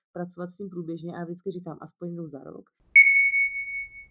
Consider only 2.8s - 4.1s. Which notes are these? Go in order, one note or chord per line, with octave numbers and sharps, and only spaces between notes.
C#7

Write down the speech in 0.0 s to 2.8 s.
pracovat s tím průběžně, a já vždycky říkám aspoň jednou za rok,